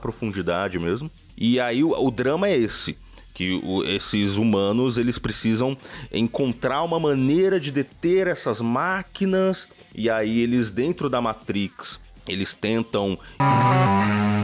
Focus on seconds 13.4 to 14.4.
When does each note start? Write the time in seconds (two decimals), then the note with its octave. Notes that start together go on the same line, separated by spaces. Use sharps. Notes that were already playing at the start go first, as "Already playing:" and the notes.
Already playing: C#3 G3
13.51 A#2
13.61 B2
13.71 C3 F#3
13.86 G2 G3
14.00 G#2